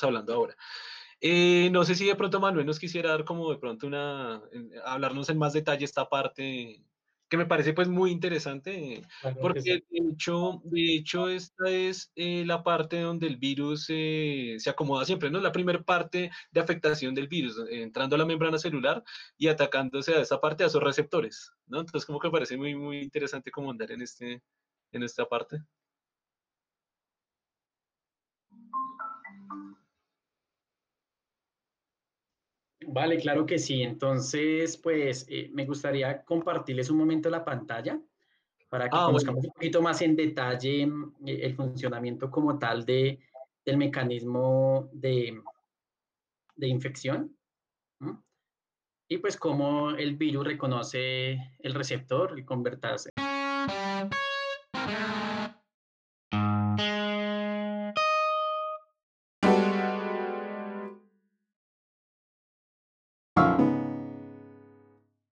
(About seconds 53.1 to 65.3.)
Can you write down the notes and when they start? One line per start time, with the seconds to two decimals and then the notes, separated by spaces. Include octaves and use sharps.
53.18 C#4
53.69 G3
54.12 C#5
54.74 C4 A#4
54.88 G#3 A3
56.33 G#2
56.79 G#3
57.97 D#5
59.43 G3 G#3 B3 F#4 A4
63.36 B1 F#2 F3 F5 C#6 E6
63.57 G#2 C#3 B3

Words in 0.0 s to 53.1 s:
hablando ahora. Eh, no sé si de pronto Manuel nos quisiera dar como de pronto una, hablarnos en más detalle esta parte que me parece pues muy interesante, porque de, hecho, de hecho esta es eh, la parte donde el virus eh, se acomoda siempre, ¿no? La primera parte de afectación del virus, entrando a la membrana celular y atacándose a esa parte, a esos receptores, ¿no? Entonces como que me parece muy, muy interesante como andar en, este, en esta parte. Vale, claro que sí. Entonces, pues eh, me gustaría compartirles un momento la pantalla para que ah, conozcamos un poquito más en detalle eh, el funcionamiento como tal de, del mecanismo de, de infección. Y pues cómo el virus reconoce el receptor, el convertasa,